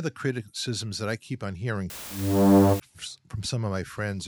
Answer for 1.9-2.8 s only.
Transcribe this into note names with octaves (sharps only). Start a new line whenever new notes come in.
G2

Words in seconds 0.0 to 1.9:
the criticisms that I keep on hearing